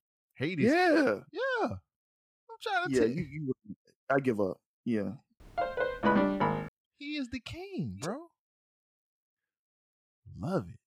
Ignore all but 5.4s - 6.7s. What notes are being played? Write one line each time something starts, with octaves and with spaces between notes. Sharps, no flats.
C5 F5
B4 C5
C#2 A2 G#3 B4 B5
G3 D4
G#1 A#3 B5